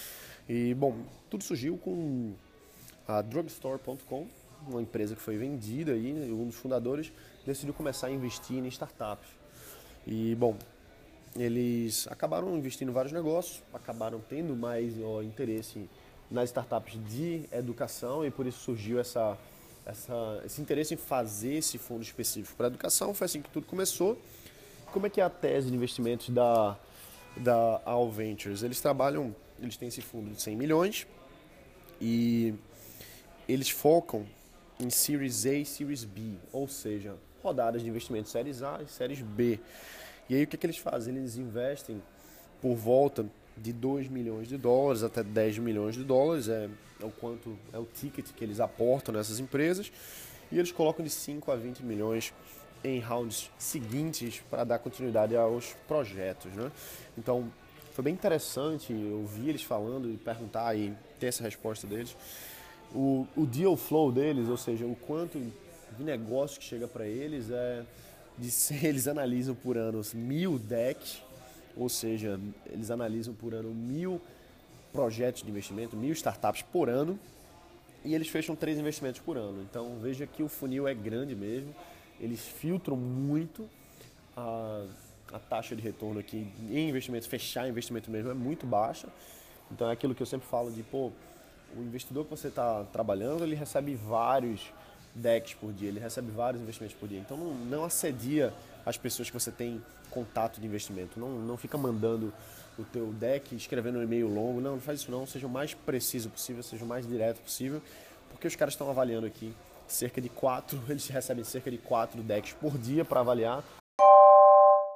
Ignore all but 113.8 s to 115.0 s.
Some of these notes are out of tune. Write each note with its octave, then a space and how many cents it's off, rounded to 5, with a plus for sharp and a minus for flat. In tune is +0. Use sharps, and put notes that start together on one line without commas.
D5 +0 G5 +0 C6 +0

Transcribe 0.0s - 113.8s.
E bom, tudo surgiu com a drugstore.com, uma empresa que foi vendida aí, um dos fundadores decidiu começar a investir em startups. E bom, eles acabaram investindo em vários negócios, acabaram tendo mais ó, interesse nas startups de educação e por isso surgiu essa, essa, esse interesse em fazer esse fundo específico para educação. Foi assim que tudo começou. Como é que é a tese de investimentos da, da All Ventures? Eles trabalham, eles têm esse fundo de 100 milhões e eles focam em Series A e Series B, ou seja, rodadas de investimento Séries A e Séries B. E aí o que, é que eles fazem? Eles investem por volta de 2 milhões de dólares até 10 milhões de dólares, é, é, o quanto é o ticket que eles aportam nessas empresas, e eles colocam de 5 a 20 milhões em rounds seguintes para dar continuidade aos projetos. Né? Então foi bem interessante ouvir eles falando e perguntar e ter essa resposta deles. O, o deal flow deles, ou seja, o quanto de negócio que chega para eles, é de eles analisam por anos mil decks ou seja, eles analisam por ano mil projetos de investimento, mil startups por ano, e eles fecham três investimentos por ano. Então veja que o funil é grande mesmo, eles filtram muito a, a taxa de retorno aqui em investimentos, fechar investimento mesmo é muito baixa. Então é aquilo que eu sempre falo de, pô, o investidor que você está trabalhando, ele recebe vários decks por dia, ele recebe vários investimentos por dia. Então não, não assedia as pessoas que você tem contato de investimento. Não, não fica mandando o teu deck, escrevendo um e-mail longo. Não, não faz isso não. Seja o mais preciso possível, seja o mais direto possível, porque os caras estão avaliando aqui cerca de quatro, eles recebem cerca de quatro decks por dia para avaliar,